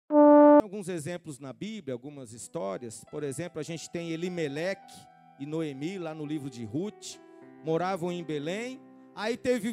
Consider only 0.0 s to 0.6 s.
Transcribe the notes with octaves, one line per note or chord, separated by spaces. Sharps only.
D4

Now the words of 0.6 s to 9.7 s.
alguns exemplos na Bíblia, algumas histórias. Por exemplo, a gente tem Elimeleque e Noemi, lá no livro de Ruth moravam em Belém. Aí teve